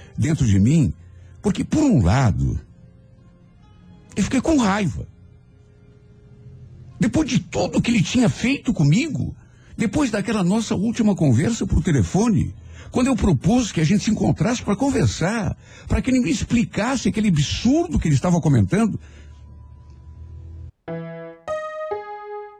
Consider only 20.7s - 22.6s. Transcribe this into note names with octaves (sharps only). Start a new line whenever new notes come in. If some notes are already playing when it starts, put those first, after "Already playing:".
E3
D#5
G#4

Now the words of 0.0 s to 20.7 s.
dentro de mim, porque por um lado, eu fiquei com raiva. Depois de tudo que ele tinha feito comigo, depois daquela nossa última conversa por telefone, quando eu propus que a gente se encontrasse para conversar, para que ele me explicasse aquele absurdo que ele estava comentando,